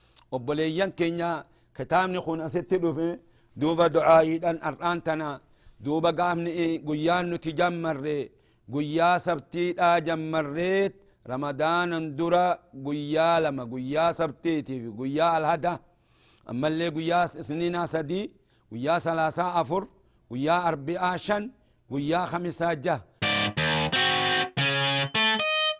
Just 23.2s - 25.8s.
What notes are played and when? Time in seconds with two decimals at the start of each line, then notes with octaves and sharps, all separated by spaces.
23.22 G#2 D5
23.57 D#2
23.93 C4 F#4
24.58 C#3 C#4
25.15 A3 A4
25.40 D#5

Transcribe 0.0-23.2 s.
obboleeyyan keenya kitaabni kun asitti dhufe duuba du'aayiidhan ar'aantana duuba gaafni guyyaan nuti jammarre guyyaa sabtiidha jammarreet ramadaanan dura guyyaa lama guyyaa sabtiitiif guyyaa alhada ammallee guyyaa isniinaa sadii guyyaa salaasaa afur guyyaa arbi'aa shan guyyaa khamisaa jah